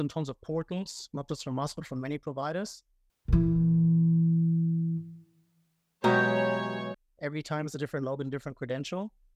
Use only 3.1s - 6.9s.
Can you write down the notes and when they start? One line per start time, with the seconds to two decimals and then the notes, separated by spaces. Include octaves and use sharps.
3.28 A#2 E3
6.04 B2 E3 F#3 G#3 G4 C#5 A#5